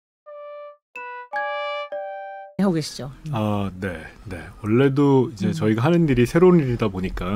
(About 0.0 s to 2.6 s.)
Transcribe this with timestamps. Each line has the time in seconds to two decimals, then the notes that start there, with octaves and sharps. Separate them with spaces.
0.27 D5
0.96 B4 E7
1.33 D5 G#5 G#6
1.92 D5 G5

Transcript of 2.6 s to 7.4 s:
하고 계시죠? 아, 네, 네. 원래도 이제 음. 저희가 하는 일이 새로운 일이다 보니까